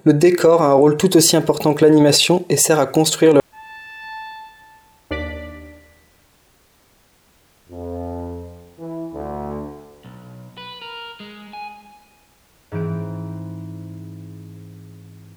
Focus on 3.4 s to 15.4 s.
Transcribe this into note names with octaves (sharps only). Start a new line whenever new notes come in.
A5
D#2 D4 D5 B6
F2
E3
D2
B1
B4
A#4
G#3
G#5
G#2 E3 C4 D7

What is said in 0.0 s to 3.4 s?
Le décor a un rôle tout aussi important que l'animation et sert à construire le